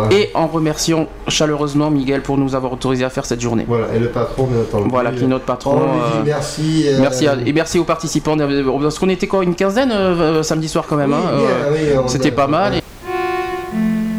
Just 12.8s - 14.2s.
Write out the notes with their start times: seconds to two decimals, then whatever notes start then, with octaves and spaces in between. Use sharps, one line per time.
13.04 F4 F#4
13.69 F3 A3